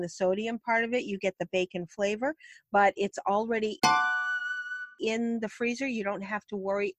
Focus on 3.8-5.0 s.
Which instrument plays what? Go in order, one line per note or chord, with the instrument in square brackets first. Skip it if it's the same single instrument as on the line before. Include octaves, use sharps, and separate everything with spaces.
[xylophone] F#5 A5 C6 [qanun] D6 [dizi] F#6